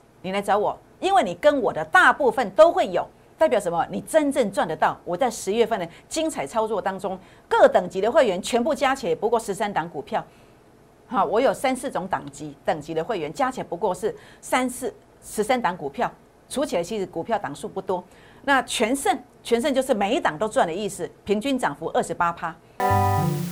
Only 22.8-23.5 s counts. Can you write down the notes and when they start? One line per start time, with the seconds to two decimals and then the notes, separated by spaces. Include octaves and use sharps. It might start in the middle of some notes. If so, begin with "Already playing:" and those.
Already playing: G3 B3
22.90 G2
23.17 D3 F3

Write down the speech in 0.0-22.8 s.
你来找我，因为你跟我的大部分都会有，代表什么？你真正赚得到。我在十月份的精彩操作当中，各等级的会员全部加起来不过十三档股票，好，我有三四种等级等级的会员加起来不过是三四十三档股票，除起来其实股票档数不多。那全胜，全胜就是每一档都赚的意思，平均涨幅二十八趴，